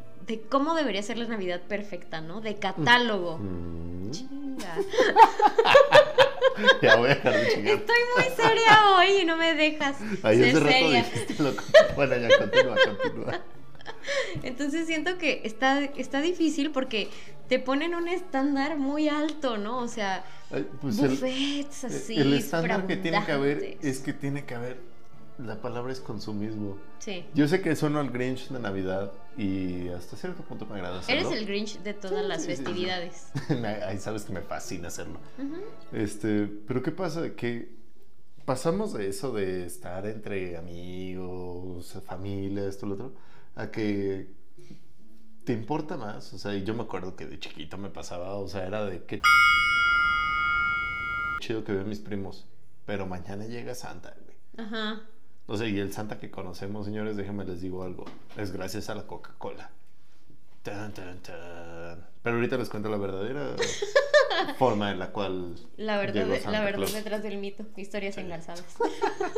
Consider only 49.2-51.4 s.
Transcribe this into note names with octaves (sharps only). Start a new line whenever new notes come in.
D#6 F6 C7 C#7